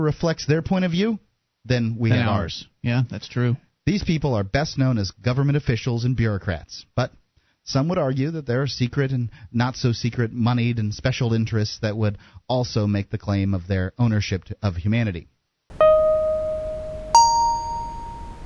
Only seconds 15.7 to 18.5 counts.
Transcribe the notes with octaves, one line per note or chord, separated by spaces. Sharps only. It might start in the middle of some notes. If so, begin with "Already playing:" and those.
D#5
A#5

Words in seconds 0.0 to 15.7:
reflects their point of view than we Than have ours. ours. Yeah, that's true. These people are best known as government officials and bureaucrats, but some would argue that there are secret and not so secret moneyed and special interests that would also make the claim of their ownership of humanity.